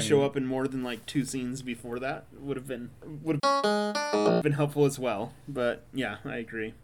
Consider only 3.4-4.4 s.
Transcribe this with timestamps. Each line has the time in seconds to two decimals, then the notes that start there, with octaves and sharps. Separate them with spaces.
3.43 C#4
3.64 G#3
3.95 D4
4.13 G#2
4.26 A#1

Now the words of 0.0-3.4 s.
show up in more than like two scenes before that would have been would have